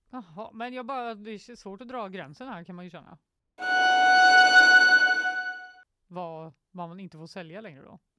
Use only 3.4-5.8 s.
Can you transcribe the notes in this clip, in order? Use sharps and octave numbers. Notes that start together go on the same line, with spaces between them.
F#5 F#6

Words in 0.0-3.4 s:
Jaha, men jag bara, det är svårt att dra gränsen här kan man ju känna.